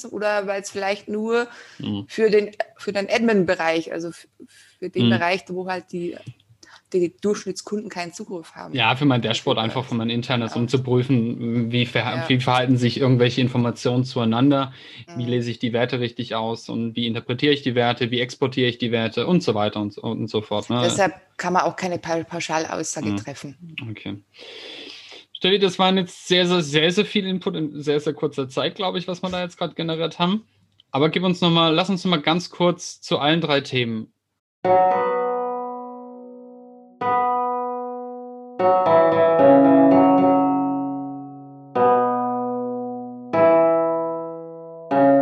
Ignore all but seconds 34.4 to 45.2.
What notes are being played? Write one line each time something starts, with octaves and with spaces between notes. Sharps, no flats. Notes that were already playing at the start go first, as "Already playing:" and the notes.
F#3 F#4
B3 B4
B3 B4
F#3 F#4
E3 E4
E3 E4
C#3 C#4
E3
F#3
F#3
B2 B3
E3 E4
C#3 C#4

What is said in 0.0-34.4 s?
oder weil es vielleicht nur mhm. für den für den Admin-Bereich, also für den mhm. Bereich, wo halt die die Durchschnittskunden keinen Zugriff haben. Ja, für mein Dashboard einfach für mein internes, ja. um zu prüfen, wie, ver ja. wie verhalten sich irgendwelche Informationen zueinander, mhm. wie lese ich die Werte richtig aus und wie interpretiere ich die Werte, wie exportiere ich die Werte und so weiter und so, und so fort. Ne? Deshalb kann man auch keine Pauschalaussage mhm. treffen. Okay. Steffi, das waren jetzt sehr, sehr, sehr, sehr viel Input in sehr, sehr kurzer Zeit, glaube ich, was wir da jetzt gerade generiert haben. Aber gib uns noch mal, lass uns noch mal ganz kurz zu allen drei Themen.